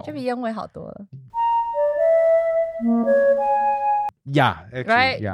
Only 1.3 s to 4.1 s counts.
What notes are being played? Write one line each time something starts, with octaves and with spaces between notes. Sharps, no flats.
A#5
D5
E5
A#3
C#5
G#5